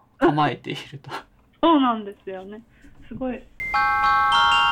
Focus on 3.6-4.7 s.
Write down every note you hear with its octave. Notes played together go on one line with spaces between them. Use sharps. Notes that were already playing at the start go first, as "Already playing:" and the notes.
Already playing: C7
G#5 C#6 E6 G6
G#5 C#6 E6 G6
A#5 C#6 F6 G7
F7